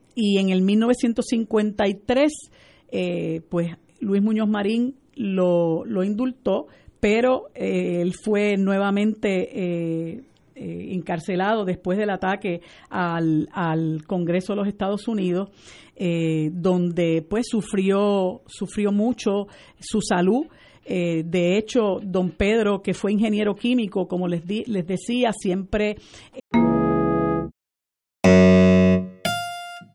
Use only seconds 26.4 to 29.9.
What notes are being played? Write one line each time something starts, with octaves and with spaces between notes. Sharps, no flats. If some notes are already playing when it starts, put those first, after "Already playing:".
C#2 E3 A#3 G#4
F#2
F5